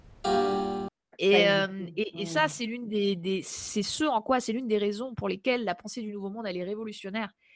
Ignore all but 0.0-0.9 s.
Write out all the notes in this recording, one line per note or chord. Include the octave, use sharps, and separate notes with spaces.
G2 A#2 F#4 G4 F5